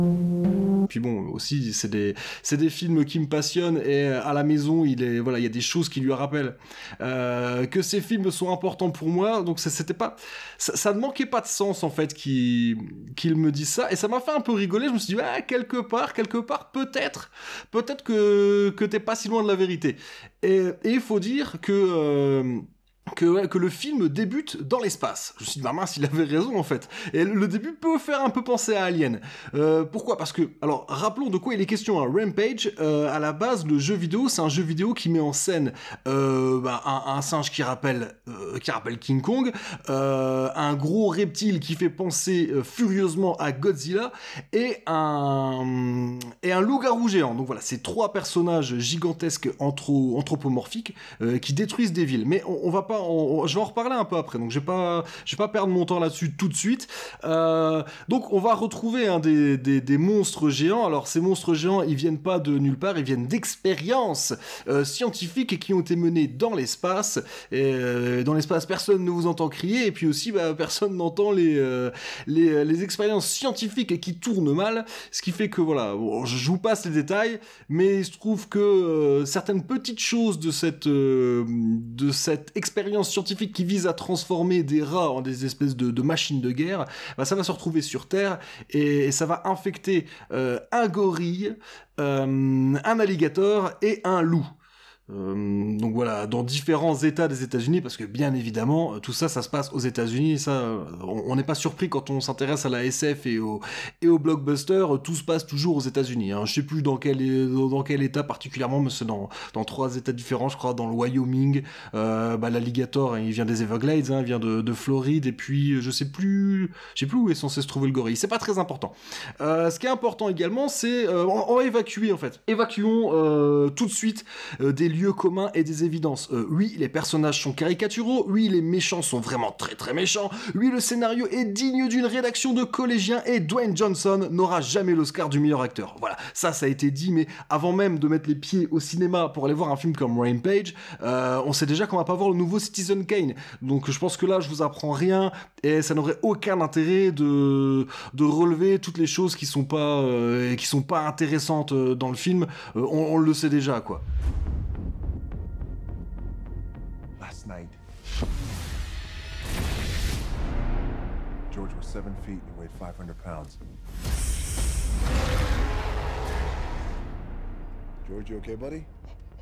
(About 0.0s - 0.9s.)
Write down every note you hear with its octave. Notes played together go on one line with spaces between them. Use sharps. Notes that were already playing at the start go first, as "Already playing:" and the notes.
Already playing: F3
G3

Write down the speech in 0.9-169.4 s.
Puis bon aussi c'est des c'est des films qui me passionnent et euh, à la maison il est voilà il y a des choses qui lui rappellent euh, que ces films sont importants pour moi. Donc c'était pas ça, ne manquait pas de sens en fait qu'il qu'il me dise ça et ça m'a fait un peu rigoler. Je me suis dit ah, quelque part quelque part peut-être peut-être que que t'es pas si loin de la vérité. Et il faut dire que euh, que, le film débute dans l'espace. Je me suis dit, bah mince, il avait raison en fait. Et le début peut faire un peu penser à Alien. Euh, pourquoi? Parce que, alors, rappelons de quoi il est question. Hein. Rampage, euh, à la base, le jeu vidéo, c'est un jeu vidéo qui met en scène euh, bah, un, singe qui rappelle, euh, qui rappelle King Kong, un gros reptile qui fait penser furieusement à Godzilla, et un et un loup-garou géant. Donc voilà, c'est trois personnages gigantesques anthro- anthropomorphiques qui détruisent des villes. Mais on, on va pas, je vais en reparler un peu après. Donc je vais pas, vais pas perdre mon temps là-dessus tout de suite. Euh, donc on va retrouver des, monstres géants. Alors ces monstres géants, ils viennent pas de nulle part, ils viennent d'expériences euh, scientifiques qui ont été menées dans l'espace. Euh, dans l'espace, personne ne vous entend crier, et puis aussi, bah, personne n'entend les, expériences scientifiques qui tournent mal. Ce qui fait que voilà, je vous passe les détails, mais il se trouve que certaines petites choses de cette expérience scientifique qui vise à transformer des rats en des espèces de, machines de guerre, bah, ça va se retrouver sur Terre et, et ça va infecter euh, un gorille, euh, un alligator et un loup. Euh, donc voilà, dans différents États des États-Unis, parce que bien évidemment, euh, tout ça, ça se passe aux États-Unis. Ça, euh, on n'est pas surpris quand on s'intéresse à la SF et au et au blockbuster. Tout se passe toujours aux États-Unis. Hein. Je sais plus dans quel dans quel État particulièrement, mais c'est dans dans trois États différents, je crois, dans le Wyoming. Euh, bah, l'alligator, hein, il vient des Everglades, hein, il vient de, de Floride, et puis je sais plus, je sais plus où est censé se trouver le gorille. C'est pas très important. Ce qui est important également, c'est on, on va évacuer en fait. Évacuons tout de suite des lieux communs et des évidences. Euh, oui, les personnages sont caricaturaux, oui, les méchants sont vraiment très très méchants, oui, le scénario est digne d'une rédaction de collégiens et Dwayne Johnson n'aura jamais l'Oscar du meilleur acteur. Voilà, ça, ça a été dit, mais avant même de mettre les pieds au cinéma pour aller voir un film comme Rampage, euh, on sait déjà qu'on va pas voir le nouveau Citizen Kane. Donc je pense que là, je vous apprends rien et ça n'aurait aucun intérêt de de relever toutes les choses qui sont pas euh, qui sont pas intéressantes dans le film. On le sait déjà, quoi. Last night, George was seven feet and weighed 500 pounds. George, you okay, buddy?